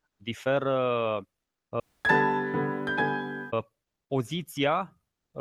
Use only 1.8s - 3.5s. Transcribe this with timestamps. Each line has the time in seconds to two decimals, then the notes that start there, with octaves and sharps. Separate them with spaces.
2.05 G#6
2.09 D3 G3 B3 A5 A6
2.54 D3 G3 B3
2.87 G6
2.97 D3 G3 B3 G#5 G#6